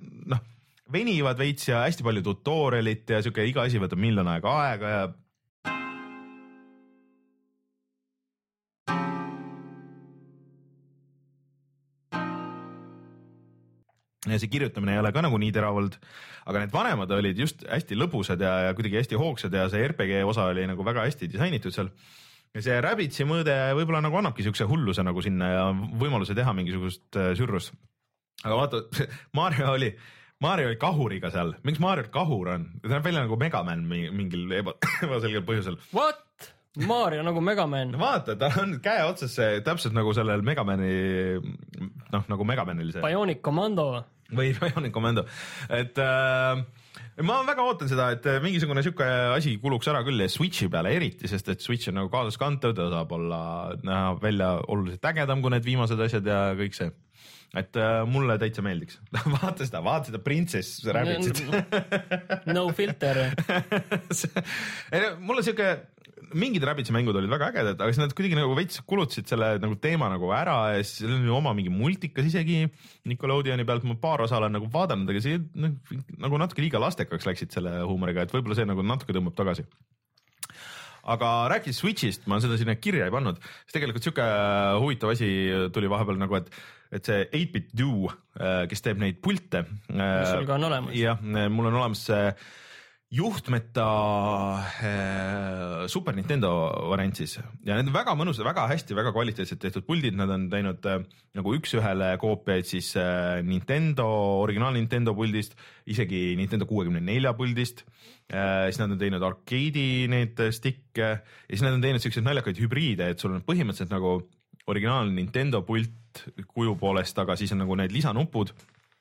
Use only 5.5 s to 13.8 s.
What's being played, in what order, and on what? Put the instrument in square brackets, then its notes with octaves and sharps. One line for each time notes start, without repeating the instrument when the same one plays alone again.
[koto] G#3 C4 F4 C5
C#3 F3 C4 G4
A#2 F3 C4 D#4 A#4